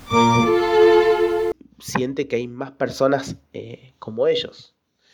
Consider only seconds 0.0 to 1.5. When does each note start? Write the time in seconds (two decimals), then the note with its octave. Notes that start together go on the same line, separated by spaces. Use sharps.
0.10 A#2 A#4 D6
0.43 F4 A4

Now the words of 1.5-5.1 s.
siente que hay más personas eh, como ellos.